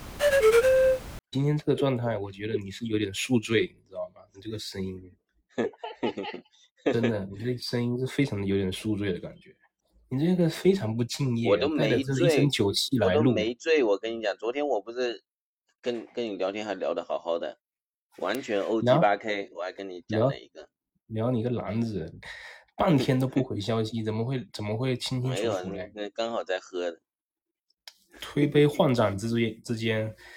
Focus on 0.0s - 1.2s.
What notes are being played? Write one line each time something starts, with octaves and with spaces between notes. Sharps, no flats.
D5
C#5
A4
A#4
C5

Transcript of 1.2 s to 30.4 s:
今天这个状态，我觉得你是有点宿醉，你知道吗？你这个声音，真的，你这个声音是非常的有点宿醉的感觉。你这个非常不敬业，我都没醉一身酒气我都，没醉，我跟你讲，昨天我不是跟跟你聊天还聊得好好的，完全 O G 聊八 K，我还跟你讲聊了一个，聊你个篮子，半天都不回消息，怎么会怎么会清清没有，楚楚呢那？刚好在喝的。推杯换盏之间之间，